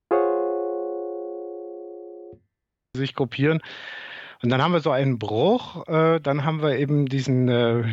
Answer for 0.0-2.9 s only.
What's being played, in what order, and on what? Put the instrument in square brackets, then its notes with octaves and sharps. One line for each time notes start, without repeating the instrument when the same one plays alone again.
[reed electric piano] F4 G#4 C5 C#5 F#5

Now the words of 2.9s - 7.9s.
sich gruppieren. Und dann haben wir so einen Bruch. Äh, dann haben wir eben diesen äh,